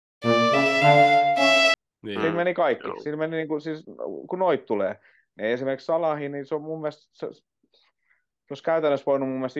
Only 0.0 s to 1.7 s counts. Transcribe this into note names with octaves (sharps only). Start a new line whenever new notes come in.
A#2 D5
C#3 E5
D3 F5
C#4 E5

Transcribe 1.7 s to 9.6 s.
Niin. Siinä meni kaikki. Joo. Siinä meni, niin kuin, siis, kun noit tulee. Niin esimerkiksi Salahin, niin se on mun mielestä, se, se olisi käytännössä voinut mun mielestä